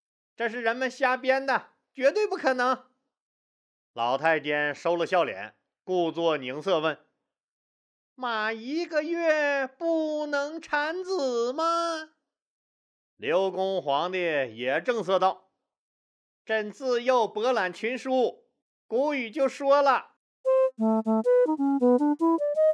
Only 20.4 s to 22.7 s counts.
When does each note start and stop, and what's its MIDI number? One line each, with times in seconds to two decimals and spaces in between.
20.46 20.66 72
20.79 21.00 57
21.06 21.20 57
21.25 21.47 71
21.47 21.54 63
21.58 21.77 61
21.81 21.96 59
21.99 22.12 62
22.20 22.38 64
22.39 22.53 74
22.56 22.70 75